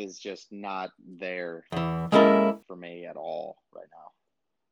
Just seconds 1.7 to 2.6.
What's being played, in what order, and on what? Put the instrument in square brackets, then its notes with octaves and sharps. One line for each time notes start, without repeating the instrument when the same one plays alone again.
[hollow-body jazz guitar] E2 E3
G#3 A#3 C#4 E4 A4 A#4